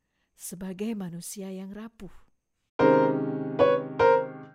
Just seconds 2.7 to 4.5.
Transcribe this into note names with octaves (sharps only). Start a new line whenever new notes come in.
C3 D#3 G#3 C#4 A#4 C5
B4 C#5
A#4 C5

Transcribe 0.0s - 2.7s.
sebagai manusia yang rapuh.